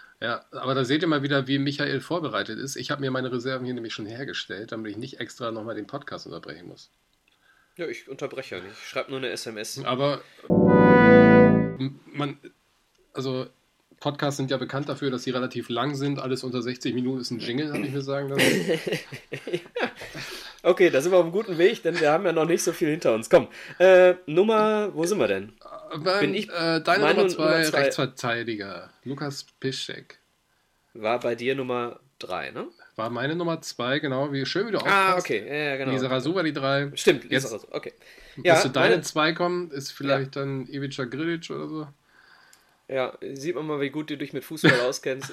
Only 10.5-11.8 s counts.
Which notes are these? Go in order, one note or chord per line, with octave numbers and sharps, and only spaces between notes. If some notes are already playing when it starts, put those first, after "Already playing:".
Already playing: A1 G2 D3 F#3
B3 B4
A1 A2 G3